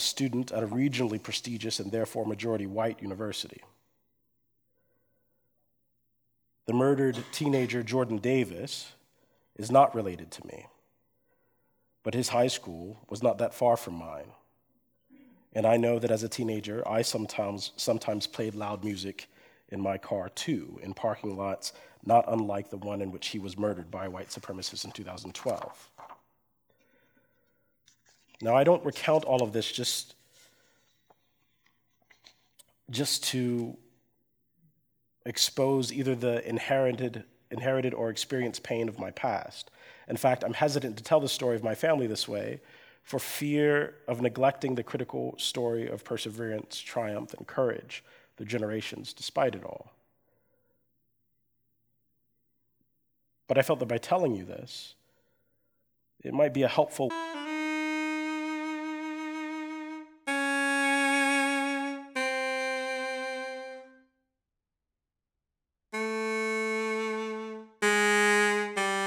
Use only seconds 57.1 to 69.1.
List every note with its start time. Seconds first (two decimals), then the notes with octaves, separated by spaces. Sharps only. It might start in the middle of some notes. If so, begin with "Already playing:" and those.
Already playing: E4
57.35 D4
57.45 D#4
60.28 C#4
62.16 C4
65.94 A3
67.82 G#3
68.77 G3